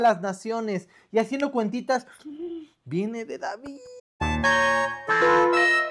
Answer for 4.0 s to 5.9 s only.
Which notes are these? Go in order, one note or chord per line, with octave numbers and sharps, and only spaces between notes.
D#2 A#2 A5
C#5 G#5 A#5 G6
E3 C4 A4
F4 B4
D#5 E5 E6